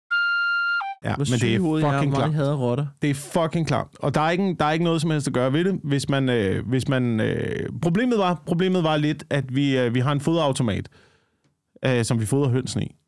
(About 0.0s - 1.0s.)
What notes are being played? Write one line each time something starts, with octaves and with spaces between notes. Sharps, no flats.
F6
G5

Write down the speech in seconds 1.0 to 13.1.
Ja, hvor men det syge er i hovedet jeg er, hvor jeg hader rotter. Det er fucking klart. Og der er ikke, der er ikke noget som helst at gøre ved det, hvis man... Øh, hvis man øh, problemet, var, problemet var lidt, at vi, øh, vi har en foderautomat, øh, som vi fodrer hønsene i.